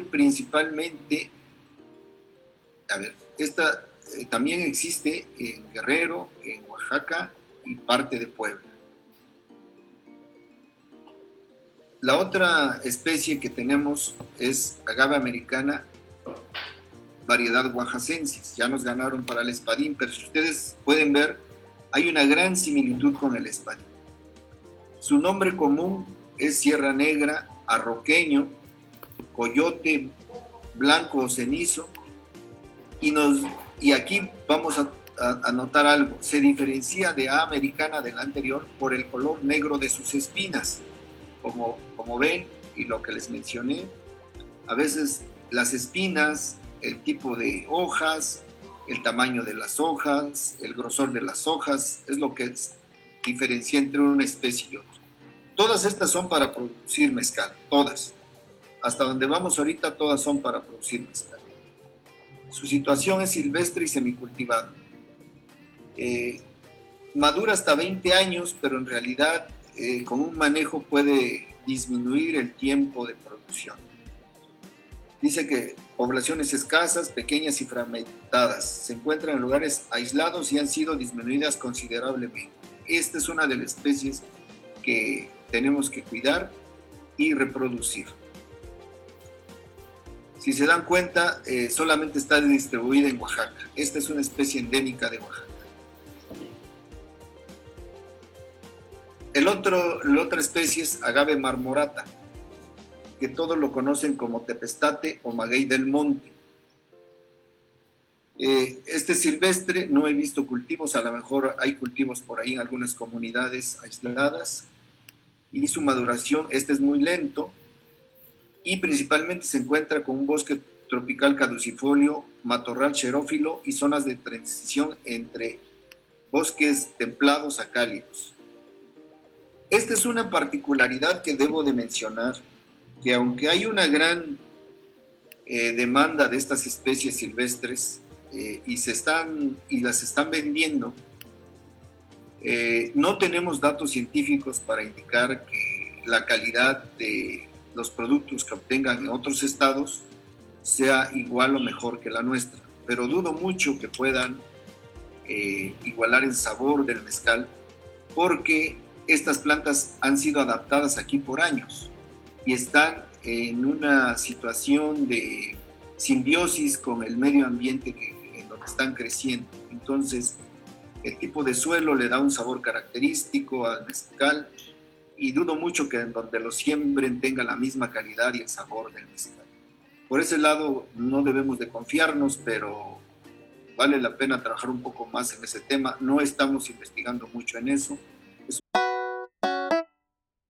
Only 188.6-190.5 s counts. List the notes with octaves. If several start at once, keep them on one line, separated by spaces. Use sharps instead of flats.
F#4 B4
C#4 F#4
E4